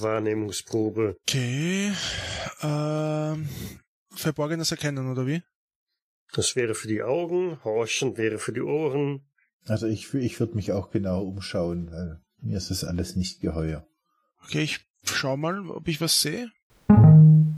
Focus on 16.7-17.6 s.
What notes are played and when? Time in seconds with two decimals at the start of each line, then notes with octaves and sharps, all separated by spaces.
16.90 G#3
16.97 A2
17.04 D#3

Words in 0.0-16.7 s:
Wahrnehmungsprobe. okay. Ähm, verborgenes Erkennen, oder wie? Das wäre für die Augen, Horchen wäre für die Ohren. Also ich, ich würde mich auch genau umschauen, weil mir ist das alles nicht geheuer. Okay, ich schau mal, ob ich was sehe.